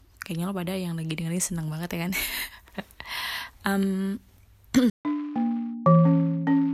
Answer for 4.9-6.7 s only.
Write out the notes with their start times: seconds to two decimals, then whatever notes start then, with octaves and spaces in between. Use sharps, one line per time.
5.05 D4
5.36 A#3
5.86 E3
6.05 C#4
6.47 C#4